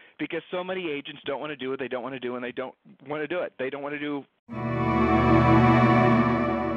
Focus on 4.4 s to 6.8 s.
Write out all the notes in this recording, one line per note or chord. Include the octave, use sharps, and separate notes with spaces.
D#2 B2 A3 E4 F#4 D5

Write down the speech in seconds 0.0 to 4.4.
because so many agents don't want to do what they don't want to do and they don't want to do it. They don't want to do